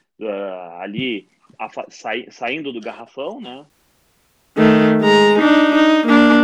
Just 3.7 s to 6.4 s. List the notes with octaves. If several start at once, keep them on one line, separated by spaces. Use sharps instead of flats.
D#3 A3
G#3 A#5
D4 D#4
D#4
A#3 D4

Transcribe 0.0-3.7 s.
uh, ali a, sai, saindo do garrafão, né?